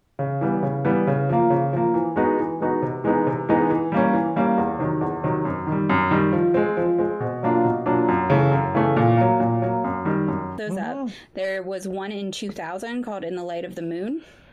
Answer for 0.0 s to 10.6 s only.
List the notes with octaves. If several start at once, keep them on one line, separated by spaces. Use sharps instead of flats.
C#3
E3 G3 B3
C#3
E3 G3 B3
C#3
F3 A#3
C#3
F3 A#3
E3
G#3 B3 D#4 F#4
E3
G#3 B3 D#4 F#4
C3
E3 G#3 B3 D#4
C3
E3 G#3 B3 D#4
E3
G3 A#3 C#4
E3
G3 A#3 C#4
E2
C3 D#3 F#3
E2
C3 D#3 F#3
F#2
D#3
G3
F#2
D#3 G3
F3
G#3 C4
F3
G#3 C4
B2
F#3 A#3 D4 F4
B2
F#3 A#3 D4 F4
F#2
C#3 E3 A3
F#2
C#3 E3 A3
A#2
F#3 A#3
A#2
F#3 A#3
F#2
D#3 G3
F#2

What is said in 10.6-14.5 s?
those up. Mm-hmm. There was one in 2000 called In the Light of the Moon.